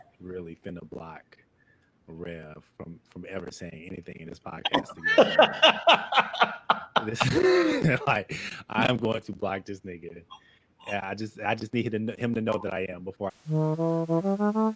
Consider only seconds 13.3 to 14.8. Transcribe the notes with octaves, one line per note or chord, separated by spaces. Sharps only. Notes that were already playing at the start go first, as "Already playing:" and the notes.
D#3
E3
E3
G3
G#3
A3